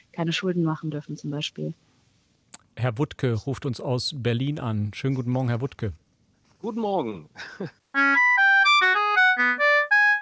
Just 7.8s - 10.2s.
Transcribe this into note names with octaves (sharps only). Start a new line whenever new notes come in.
C#4
B5
G5
D6
F#4
G#4
F#5
B3
D5
G#5